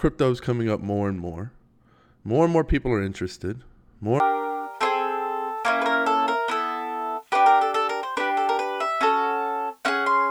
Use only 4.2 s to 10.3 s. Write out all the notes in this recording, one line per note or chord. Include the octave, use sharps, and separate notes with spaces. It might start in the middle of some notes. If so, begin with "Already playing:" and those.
Already playing: D4 G4 A#4
C4 F4 G#4 A4
A#3 C#4 E4 A#4
B4
A#4
A4
A#4
B3 E4 A4
D4 G4 B4
A#4
A4
A4
A#4
C5
D4 G4 B4
A4
A#4
B4
E5
C#4 F#4 A4
C#4 E4 G#4 F#5
C6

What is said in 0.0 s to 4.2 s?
crypto is coming up more and more. More and more people are interested. More